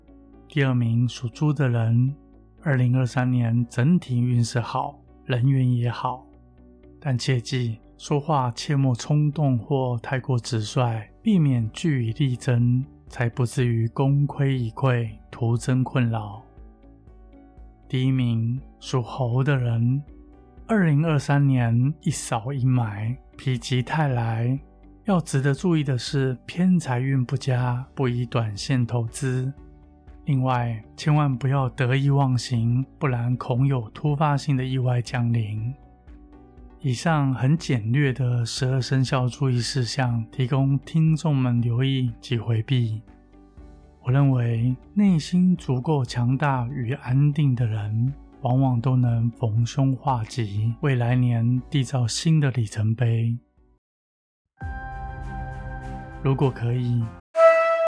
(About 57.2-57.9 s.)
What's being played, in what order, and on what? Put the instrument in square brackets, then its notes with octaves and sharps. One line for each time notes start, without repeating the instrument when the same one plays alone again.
[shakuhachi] E5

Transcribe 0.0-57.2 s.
第二名属猪的人，二零二三年整体运势好，人缘也好，但切记说话切莫冲动或太过直率，避免据以力争，才不至于功亏一篑，徒增困扰。第一名属猴的人，二零二三年一扫阴霾，否极泰来。要值得注意的是，偏财运不佳，不宜短线投资。另外，千万不要得意忘形，不然恐有突发性的意外降临。以上很简略的十二生肖注意事项，提供听众们留意及回避。我认为，内心足够强大与安定的人，往往都能逢凶化吉，为来年缔造新的里程碑。如果可以